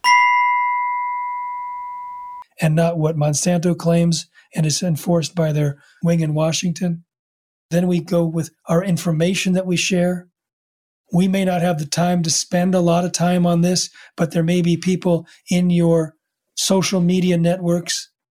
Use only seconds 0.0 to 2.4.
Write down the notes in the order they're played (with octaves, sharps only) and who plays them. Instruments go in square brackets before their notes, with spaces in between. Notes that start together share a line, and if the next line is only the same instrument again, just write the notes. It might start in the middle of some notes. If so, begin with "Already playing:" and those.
[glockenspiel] B5 B6 C7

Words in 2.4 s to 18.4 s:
and not what Monsanto claims and is enforced by their wing in Washington. Then we go with our information that we share. We may not have the time to spend a lot of time on this, but there may be people in your social media networks